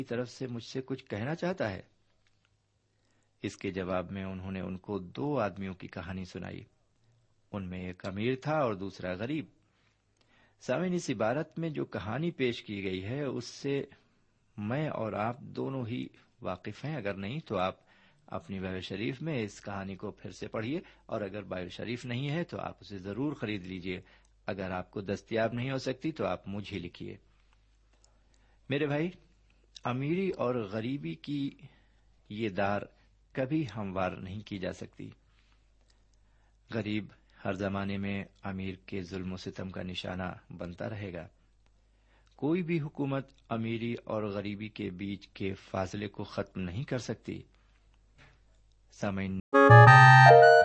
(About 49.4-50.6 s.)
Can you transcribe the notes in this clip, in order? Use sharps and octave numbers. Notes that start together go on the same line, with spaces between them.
C#4 G#4
A#2 G#4 D5
C3 G5 A5 A#5 D#6
A#4 D#5 F5
F#6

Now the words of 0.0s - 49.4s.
طرف سے مجھ سے کچھ کہنا چاہتا ہے؟ اس کے جواب میں انہوں نے ان کو دو آدمیوں کی کہانی سنائی۔ ان میں ایک امیر تھا اور دوسرا غریب۔ سامن اس عبارت میں جو کہانی پیش کی گئی ہے، اس سے میں اور آپ دونوں ہی واقف ہیں۔ اگر نہیں تو آپ اپنی بائبل شریف میں اس کہانی کو پھر سے پڑھیے۔ اور اگر بائبل شریف نہیں ہے تو آپ اسے ضرور خرید لیجیے اگر آپ کو دستیاب نہیں ہو سکتی تو آپ مجھے لکھیے۔ میرے بھائی، امیری اور غریبی کی یہ دار کبھی ہموار نہیں کی جا سکتی۔ غریب ہر زمانے میں امیر کے ظلم و ستم کا نشانہ بنتا رہے گا۔ کوئی بھی حکومت امیری اور غریبی کے بیچ کے فاصلے کو ختم نہیں کر سکتی۔ سامعین،